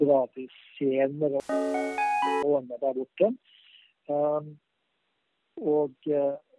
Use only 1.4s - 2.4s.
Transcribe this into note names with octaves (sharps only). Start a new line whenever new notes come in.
C#4 F#4 A4 D#5
F#5
G#5
C#4 F#4 A4 B5